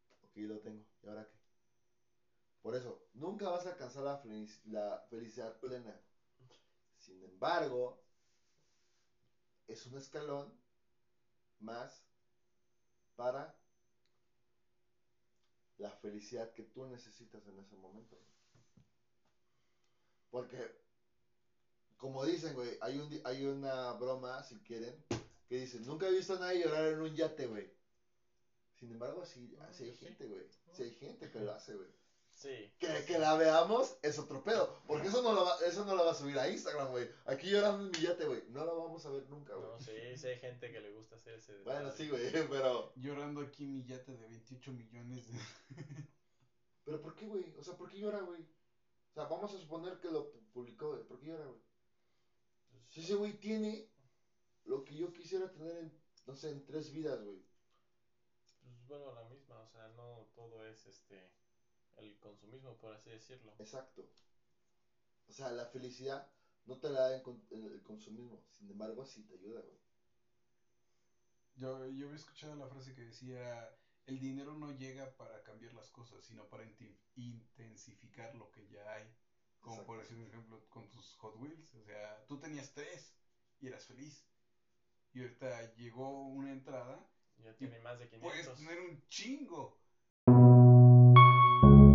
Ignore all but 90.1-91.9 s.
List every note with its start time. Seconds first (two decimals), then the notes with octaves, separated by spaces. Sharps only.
90.28 B2
91.16 C#6
91.63 C#2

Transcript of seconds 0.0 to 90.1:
ok, lo tengo, ¿y ahora qué? Por eso, nunca vas a alcanzar la, felic- la felicidad plena. Sin embargo, es un escalón más para la felicidad que tú necesitas en ese momento. Porque, como dicen, güey, hay, un, hay una broma, si quieren, que dice, nunca he visto a nadie llorar en un yate, güey. Sin embargo, sí, No, sí hay gente, güey. Sí hay gente que lo hace, güey. Sí. Que, que la veamos es otro pedo. Porque eso no lo va, eso no lo va a subir a Instagram, güey. Aquí llorando en mi yate, güey. No lo vamos a ver nunca, güey. No, sí, sí hay gente que le gusta hacer ese. Bueno, sí, güey, pero... Llorando aquí mi yate de 28 millones de... ¿Pero por qué, güey? O sea, ¿por qué llora, güey? O sea, vamos a suponer que lo pu- publicó, güey. ¿Por qué llora, güey? Si ese güey tiene lo que yo quisiera tener en, no sé, en tres vidas, güey. Pues a la misma, o sea, no todo es este. El consumismo, por así decirlo. Exacto. O sea, la felicidad no te la da en con- en el consumismo. Sin embargo, sí te ayuda, güey. Yo, yo había escuchado la frase que decía, el dinero no llega para cambiar las cosas, sino para intensificar lo que ya hay. Como por decir un ejemplo con tus Hot Wheels. O sea, tú tenías tres y eras feliz. Y ahorita llegó una entrada, Ya tiene más de puedes 500. tener un chingo,